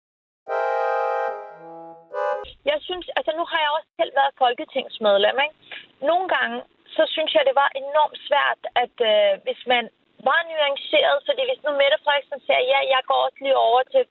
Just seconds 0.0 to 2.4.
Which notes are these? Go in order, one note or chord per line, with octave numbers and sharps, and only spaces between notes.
G#4 A#4 C5 D#5 E5 G5
E3
G#4 B4 C5 D5